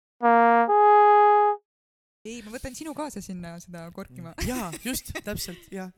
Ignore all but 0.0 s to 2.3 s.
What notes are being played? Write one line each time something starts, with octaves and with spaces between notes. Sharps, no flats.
A#3
G#4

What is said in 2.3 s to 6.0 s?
ei, ma võtan sinu kaasa sinna seda korkima. jaa, just, täpselt, jah.